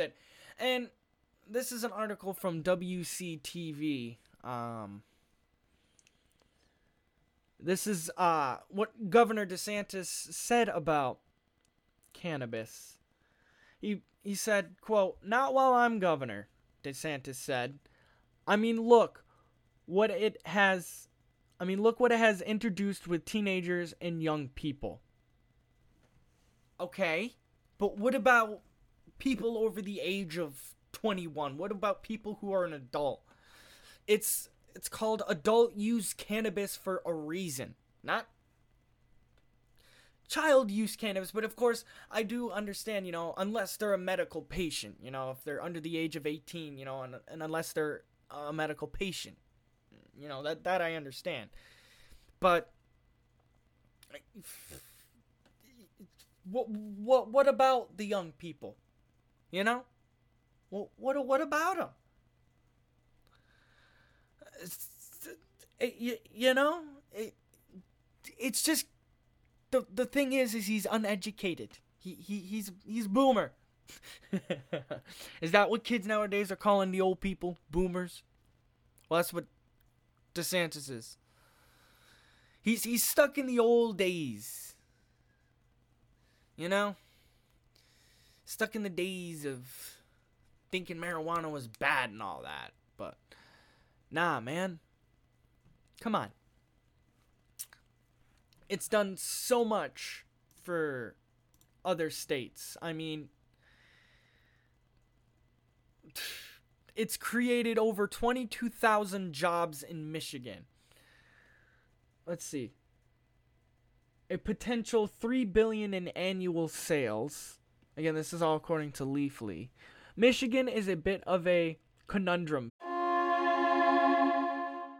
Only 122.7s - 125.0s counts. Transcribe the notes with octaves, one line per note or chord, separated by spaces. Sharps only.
C#4 F4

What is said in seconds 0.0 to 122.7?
it. And this is an article from WCTV. Um, this is uh, what Governor DeSantis said about cannabis. He he said, "quote Not while I'm governor," DeSantis said. I mean, look what it has. I mean, look what it has introduced with teenagers and young people. Okay. But what about people over the age of 21? What about people who are an adult? It's it's called adult use cannabis for a reason. Not child use cannabis, but of course, I do understand, you know, unless they're a medical patient, you know, if they're under the age of 18, you know, and, and unless they're a medical patient. You know, that that I understand. But what what what about the young people? You know? Well, what what about them? Eh, you, you know, it, it's just the the thing is is he's uneducated. He he he's he's boomer. is that what kids nowadays are calling the old people? Boomers? Well, that's what DeSantis is. He's he's stuck in the old days. You know? Stuck in the days of thinking marijuana was bad and all that. But nah, man. Come on. It's done so much for other states. I mean, it's created over 22,000 jobs in Michigan. Let's see. A potential 3 billion in annual sales. Again, this is all according to Leafly. Michigan is a bit of a conundrum